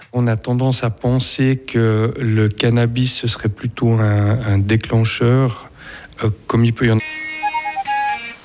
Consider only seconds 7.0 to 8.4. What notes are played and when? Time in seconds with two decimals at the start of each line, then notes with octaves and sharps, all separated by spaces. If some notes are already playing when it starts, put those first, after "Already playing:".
Already playing: D#4
7.43 G#5
7.54 A#5
7.65 G#5
7.76 G5
7.86 C#4 G#5
8.09 A#3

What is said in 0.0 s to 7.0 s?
On a tendance à penser que le cannabis, ce serait plutôt un, un déclencheur comme il peut y en